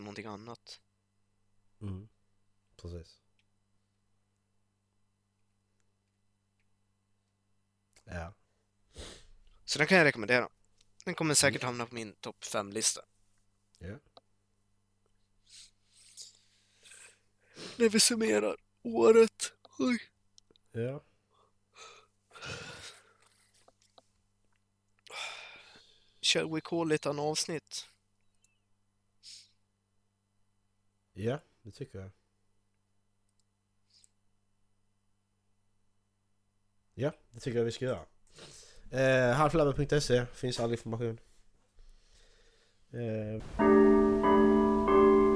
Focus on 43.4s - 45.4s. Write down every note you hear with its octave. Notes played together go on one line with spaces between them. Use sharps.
A3 D4 G4 A#5
A3 D4 G4 B5
A3 D4 G4 C6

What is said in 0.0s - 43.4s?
någonting annat. Mm. Precis. Ja. Så den kan jag rekommendera. Den kommer säkert hamna på min topp 5-lista. Ja. När vi summerar året. Oj. Ja. Shall we call it an avsnitt? Ja, det tycker jag. Ja, det tycker jag vi ska göra. Eh, Halflabben.se finns all information. Eh,